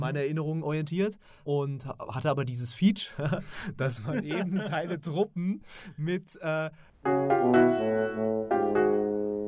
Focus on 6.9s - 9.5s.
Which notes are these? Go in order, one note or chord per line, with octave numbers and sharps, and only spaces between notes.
C#3 F#4 G#4
F4 G4
B2
E4 F#4
A2
A2
G#2 F4 G4
F#4 G#4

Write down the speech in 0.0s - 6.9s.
meiner Erinnerung orientiert und ha- hatte aber dieses Feature, dass man eben seine Truppen mit äh,